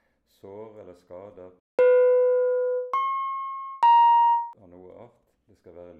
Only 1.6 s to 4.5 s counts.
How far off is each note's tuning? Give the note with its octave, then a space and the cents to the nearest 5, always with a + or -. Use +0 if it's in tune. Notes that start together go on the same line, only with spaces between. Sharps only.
B4 +20
C#6 -45
A#5 +15